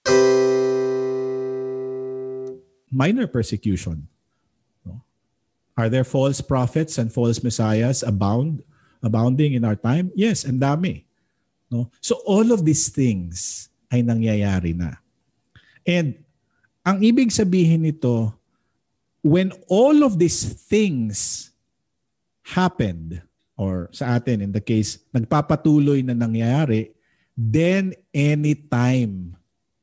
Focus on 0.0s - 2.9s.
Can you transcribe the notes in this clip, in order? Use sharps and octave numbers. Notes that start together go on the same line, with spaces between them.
C3 B4 C5